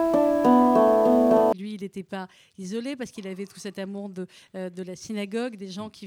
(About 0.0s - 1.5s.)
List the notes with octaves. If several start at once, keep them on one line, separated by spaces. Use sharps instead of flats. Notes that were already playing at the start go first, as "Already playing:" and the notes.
Already playing: E4
D4
B3
A3
B3
A3
B3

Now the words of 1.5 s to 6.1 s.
Lui, il n'était pas isolé parce qu'il avait tout cet amour de, euh, de la synagogue, des gens qui